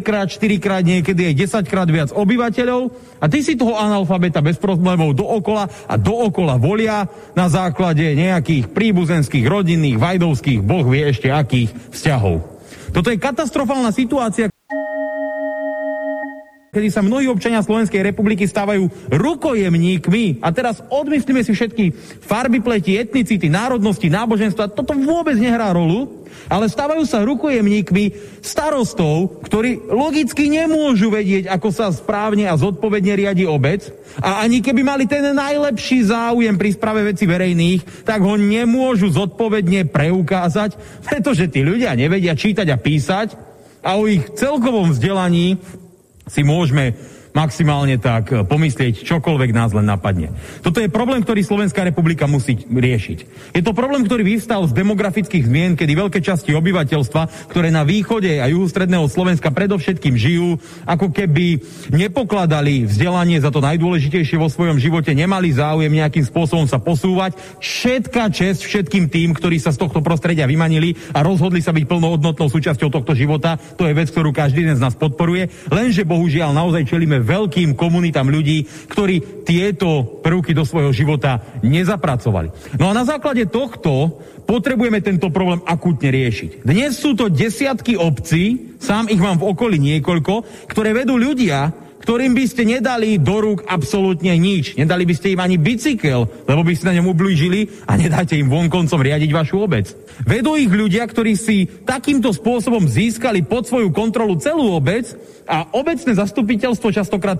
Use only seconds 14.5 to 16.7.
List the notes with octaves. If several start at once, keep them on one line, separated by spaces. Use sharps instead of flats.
C#4 D#5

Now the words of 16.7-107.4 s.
kedy sa mnohí občania Slovenskej republiky stávajú rukojemníkmi. A teraz odmyslíme si všetky farby pleti, etnicity, národnosti, náboženstva. Toto vôbec nehrá rolu, ale stávajú sa rukojemníkmi starostov, ktorí logicky nemôžu vedieť, ako sa správne a zodpovedne riadi obec. A ani keby mali ten najlepší záujem pri sprave veci verejných, tak ho nemôžu zodpovedne preukázať, pretože tí ľudia nevedia čítať a písať a o ich celkovom vzdelaní si môžeme maximálne tak e, pomyslieť, čokoľvek nás len napadne. Toto je problém, ktorý Slovenská republika musí riešiť. Je to problém, ktorý vyvstal z demografických zmien, kedy veľké časti obyvateľstva, ktoré na východe a juhu stredného Slovenska predovšetkým žijú, ako keby nepokladali vzdelanie za to najdôležitejšie vo svojom živote, nemali záujem nejakým spôsobom sa posúvať. Všetká čest všetkým tým, ktorí sa z tohto prostredia vymanili a rozhodli sa byť plnohodnotnou súčasťou tohto života. To je vec, ktorú každý z nás podporuje. Lenže bohužiaľ naozaj čelíme veľkým komunitám ľudí, ktorí tieto prvky do svojho života nezapracovali. No a na základe tohto potrebujeme tento problém akútne riešiť. Dnes sú to desiatky obcí, sám ich mám v okolí niekoľko, ktoré vedú ľudia, ktorým by ste nedali do rúk absolútne nič. Nedali by ste im ani bicykel, lebo by ste na ňom ublížili a nedáte im vonkoncom riadiť vašu obec. Vedú ich ľudia, ktorí si takýmto spôsobom získali pod svoju kontrolu celú obec a obecné zastupiteľstvo častokrát